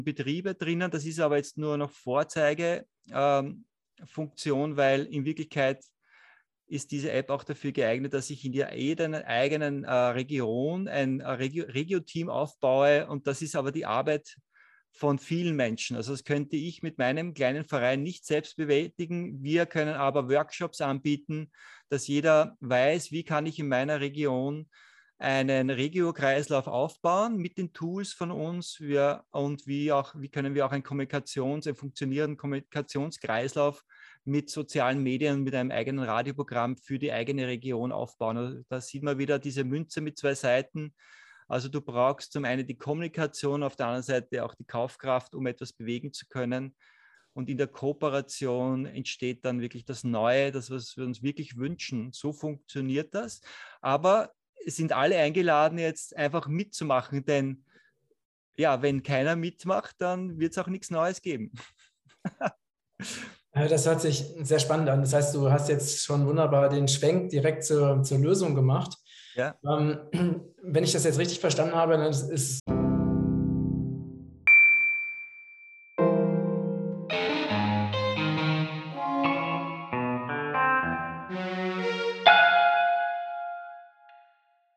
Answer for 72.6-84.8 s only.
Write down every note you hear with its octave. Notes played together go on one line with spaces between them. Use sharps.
A#1 E2 G2 C3
D7
E3 F3 G3 A#4 C5
A4 D#5
D4 D#4
G#2
C5
D#3
D#3
C#4 F4
E3 C#6
B2
D3
C4
E2
F#3
A#4
F5 G#5 F6 F#6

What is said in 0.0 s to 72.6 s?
Betriebe drinnen. Das ist aber jetzt nur noch Vorzeigefunktion, ähm, weil in Wirklichkeit ist diese App auch dafür geeignet, dass ich in der eigenen äh, Region ein äh, Regio-Team aufbaue. Und das ist aber die Arbeit von vielen Menschen. Also das könnte ich mit meinem kleinen Verein nicht selbst bewältigen. Wir können aber Workshops anbieten, dass jeder weiß, wie kann ich in meiner Region einen Regio-Kreislauf aufbauen mit den Tools von uns wir, und wie, auch, wie können wir auch einen Kommunikations-, einen funktionierenden Kommunikationskreislauf mit sozialen Medien, mit einem eigenen Radioprogramm für die eigene Region aufbauen. Also da sieht man wieder diese Münze mit zwei Seiten. Also du brauchst zum einen die Kommunikation, auf der anderen Seite auch die Kaufkraft, um etwas bewegen zu können. Und in der Kooperation entsteht dann wirklich das Neue, das, was wir uns wirklich wünschen. So funktioniert das. Aber sind alle eingeladen, jetzt einfach mitzumachen, denn ja, wenn keiner mitmacht, dann wird es auch nichts Neues geben. Das hört sich sehr spannend an. Das heißt, du hast jetzt schon wunderbar den Schwenk direkt zur, zur Lösung gemacht. Ja. Ähm, wenn ich das jetzt richtig verstanden habe, dann ist